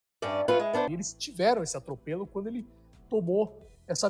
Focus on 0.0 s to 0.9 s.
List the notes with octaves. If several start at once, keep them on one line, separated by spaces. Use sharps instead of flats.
G2 C#4 D5
F#3 C#4 F4 B4
G#3
B3 D4 A#4 C5